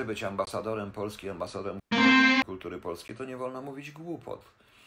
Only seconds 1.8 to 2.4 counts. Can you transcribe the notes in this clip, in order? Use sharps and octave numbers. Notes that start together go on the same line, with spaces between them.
A#3
C4